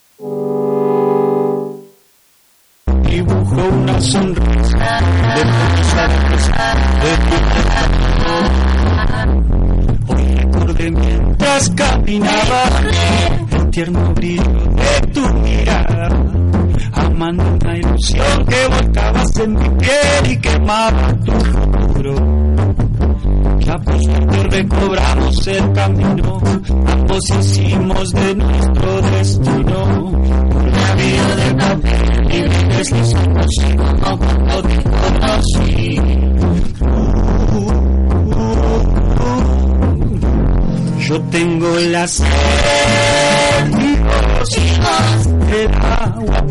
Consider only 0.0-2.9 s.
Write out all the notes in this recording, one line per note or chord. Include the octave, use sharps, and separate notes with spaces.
D3 G3 B3 G4 G#4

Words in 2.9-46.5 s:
dibujó una sonrisa de de Hoy recordé mientras caminaba el tierno brillo de tu mirada, amando una ilusión que volcabas en mi piel y quemaba tu futuro a que recobramos el camino, ambos hicimos de nuestro destino. Un navío de papel y me deslizamos como cuando te conocí. yo tengo la sed y los del agua